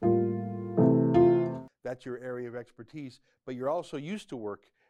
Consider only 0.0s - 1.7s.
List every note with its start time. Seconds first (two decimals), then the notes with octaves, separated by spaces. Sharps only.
0.02 A2 G3 A#3 F4
0.77 C3 E3 A3
1.14 F4